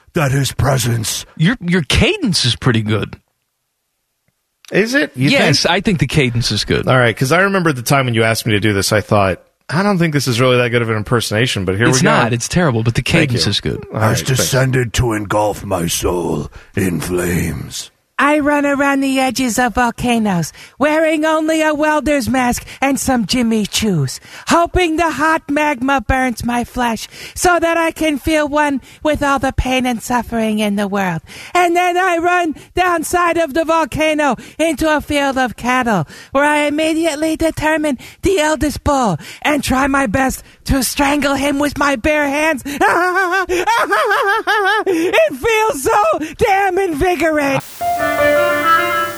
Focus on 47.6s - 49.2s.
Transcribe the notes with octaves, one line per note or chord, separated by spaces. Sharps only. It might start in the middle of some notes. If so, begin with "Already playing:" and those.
F5
D4 E5
D4 D5
F4
D4
E4
F4
E4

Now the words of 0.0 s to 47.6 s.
that his presence. Your your cadence is pretty good. Is it? You yes, think? I think the cadence is good. All right, because I remember the time when you asked me to do this, I thought I don't think this is really that good of an impersonation. But here it's we go. not. It's terrible, but the Thank cadence is good. All has right, thanks. descended to engulf my soul in flames. I run around the edges of volcanoes, wearing only a welder's mask and some Jimmy Choos, hoping the hot magma burns my flesh so that I can feel one with all the pain and suffering in the world. And then I run downside of the volcano into a field of cattle, where I immediately determine the eldest bull and try my best to strangle him with my bare hands. it feels so damn invigorating.